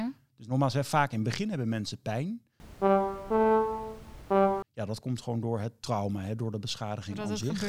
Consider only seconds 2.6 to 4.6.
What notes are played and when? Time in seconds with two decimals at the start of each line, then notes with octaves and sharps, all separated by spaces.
2.81 G3
3.31 A3
4.30 G3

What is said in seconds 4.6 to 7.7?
Ja, dat komt gewoon door het trauma, hè, door de beschadiging Doordat aan het zich.